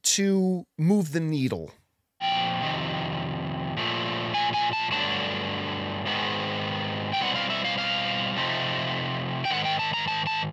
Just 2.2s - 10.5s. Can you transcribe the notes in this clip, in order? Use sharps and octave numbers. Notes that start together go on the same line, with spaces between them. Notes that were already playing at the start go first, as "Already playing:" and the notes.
Already playing: A#2 F3 A3 C4 E4 G5
F2 C3 D#3
A#2 F3 A3
G#5
G#5
A5
G2 D3 F#3 A3 D4 A5
G#2 D#3 G#3 B3
G5
B2 G3 C4 E4 F#5
F5
E5
F5
F5
C3 F3 A3 C4 D#4
G5
G#2 D#3 F#5
G5
A5
A#5
A5
A5